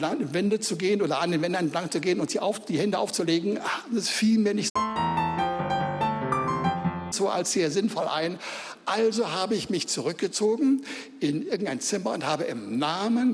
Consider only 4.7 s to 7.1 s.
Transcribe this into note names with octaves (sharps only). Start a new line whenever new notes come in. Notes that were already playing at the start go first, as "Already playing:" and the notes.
A3 C6
E2 A#5
E2 A5
F3 G5
G1
G5
G1
A3 A5
C3
D6
E2
C6
F2 G5
F2